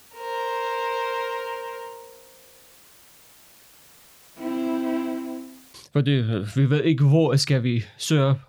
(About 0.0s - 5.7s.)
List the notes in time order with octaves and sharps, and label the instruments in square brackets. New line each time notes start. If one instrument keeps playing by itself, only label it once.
[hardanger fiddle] A#4 C5
[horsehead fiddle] C4 E4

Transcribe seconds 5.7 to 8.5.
fordi øh, vi ved ikke, hvor skal vi søge